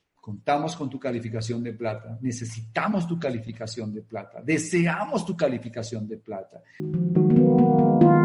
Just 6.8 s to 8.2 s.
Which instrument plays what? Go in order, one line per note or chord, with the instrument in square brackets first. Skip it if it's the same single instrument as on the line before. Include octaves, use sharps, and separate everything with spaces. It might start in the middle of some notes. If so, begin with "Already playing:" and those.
Already playing: [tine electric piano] D#3 G#3 D#4 F#4
[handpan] F3
[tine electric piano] D#3 G#3 D#4 F#4 [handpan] F#3
[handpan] A#3
B3
A#3
G#3
[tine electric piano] D#3 A#3 [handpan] F4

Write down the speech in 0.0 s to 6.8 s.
Contamos con tu calificación de plata, necesitamos tu calificación de plata, deseamos tu calificación de plata.